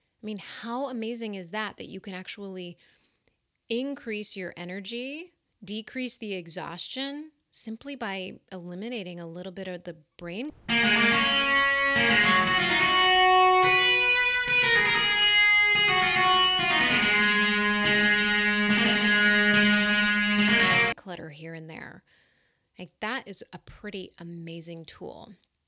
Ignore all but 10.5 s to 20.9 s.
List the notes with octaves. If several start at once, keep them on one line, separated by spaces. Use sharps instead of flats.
A#3
G#3
A#3
C#4
A#3
G#3
F#3
F#4
F4
D#4
F#4
B4
B4
A#4
G#4
A#4
G#4
G#4
F#4
F4
F#4
F4
D#4
B3
G#3
G#3
G#3
G#3
A#3
G#3
G#3
G#3
A#3
F#3
A#3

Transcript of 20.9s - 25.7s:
clutter here and there. Like that is a pretty amazing tool.